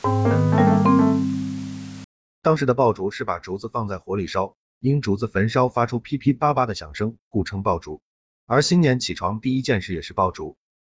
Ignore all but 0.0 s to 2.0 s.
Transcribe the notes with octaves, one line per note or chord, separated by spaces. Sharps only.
G#2 C4
A#3
D#3 B3
A3
G3 A#3
A3
A#3
A#3 C4
A3